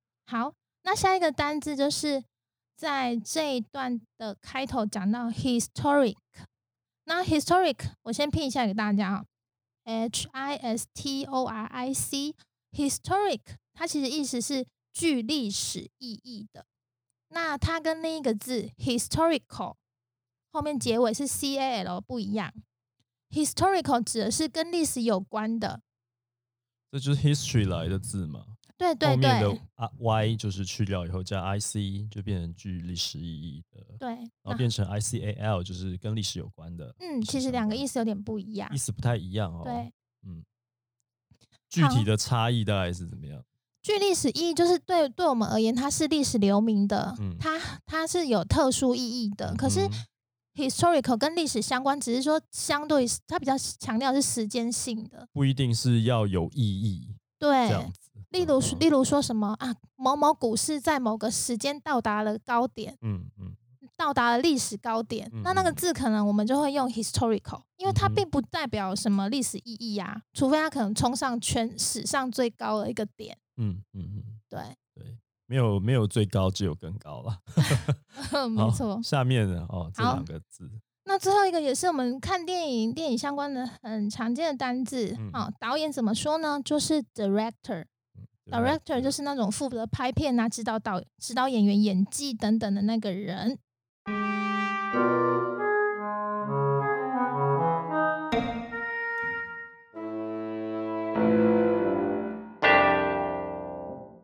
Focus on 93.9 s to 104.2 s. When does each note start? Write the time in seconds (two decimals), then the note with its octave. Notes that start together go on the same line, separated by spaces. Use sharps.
94.07 G#3 G4
94.93 B2 B3 F4 A#4 D5
95.57 G#4
95.93 G#3
96.44 C#3
96.80 G#4
96.94 C4
97.14 B3
97.30 C#3
97.57 E3
97.87 D#4
98.32 A#3
98.72 A#4
99.95 A2 E4
101.15 A1 F3 B4
101.78 G2
102.62 C2 F2 D4 G4 E5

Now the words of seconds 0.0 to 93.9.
好，那下一个单字就是 在这一段的开头讲到 historic。那 historic 我先拼一下给大家啊，H I S T O R I C historic，它其实意思是具历史意义的。那它跟另一个字 historical 后面结尾是 C A L 不一样。historical 指的是跟历史有关的，这就是 history 来的字嘛。对对后面的对啊 y 就是去掉以后加 i c 就变成具历史意义的，对。然后变成 i c a l 就是跟历史有关的。嗯，其实两个意思思有点不一样意。思不太一样哦。对，嗯，具体的差异大概是怎么样？具历史意义就是对对我们而言，它是历史留名的，嗯它它是有特殊意义的。可是嗯 historical 跟历史相关，只是说相对它比较强调是时间性的。不一定是要有意义对。例如嗯例如说什么啊，某某股市在某个时间到达了高点，嗯嗯 到达了历史高点，嗯那那个嗯字可能我们就会用 historical，因为它并不代表什么历史意义啊，除非它可能冲上全史上最高的一个点。嗯嗯嗯，对，对，没有没有最高，只有更高了。好没错。下面的哦，这两个字，那最后一个也是我们看电影、电影相关的很常见的单字嗯啊、导演怎么说呢？就是 director。嗯 director 就是那种负责拍片啊、指导导、指导演员演技等等的那个人。